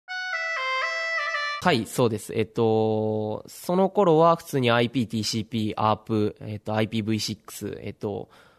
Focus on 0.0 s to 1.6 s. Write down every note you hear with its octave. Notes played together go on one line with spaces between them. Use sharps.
F#5
E5
C5
E5
D5
E5
D5